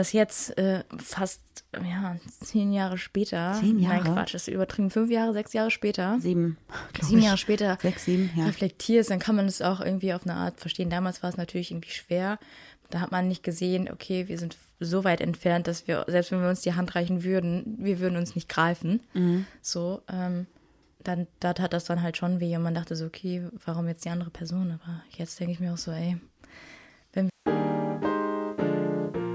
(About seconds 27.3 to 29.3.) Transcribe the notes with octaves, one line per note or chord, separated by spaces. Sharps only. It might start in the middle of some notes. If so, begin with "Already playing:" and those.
D#3 G3 A#3 D4 G#4
G#3 D#4 G4 C5
D3 F3 G#3 D4
A#2 F3 A#3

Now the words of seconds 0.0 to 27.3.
das jetzt äh, fast ja, zehn Jahre später, Zehn Jahre? nein Quatsch, das ist übertrieben, fünf Jahre, sechs Jahre später, sieben, sieben. Jahre später Sechs, sieben, ja. reflektierst, dann kann man es auch irgendwie auf eine Art verstehen. Damals war es natürlich irgendwie schwer. Da hat man nicht gesehen, okay, wir sind so weit entfernt, dass wir, selbst wenn wir uns die Hand reichen würden, wir würden uns nicht greifen. Mhm. So, ähm, dann, da tat das dann halt schon weh und man dachte so, okay, warum jetzt die andere Person? Aber jetzt denke ich mir auch so, ey, wenn